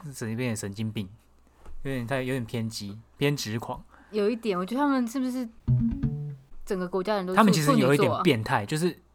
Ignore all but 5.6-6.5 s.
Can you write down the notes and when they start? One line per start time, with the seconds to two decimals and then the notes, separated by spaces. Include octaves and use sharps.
5.68 B2
5.79 A#3
5.91 C#4
6.03 D3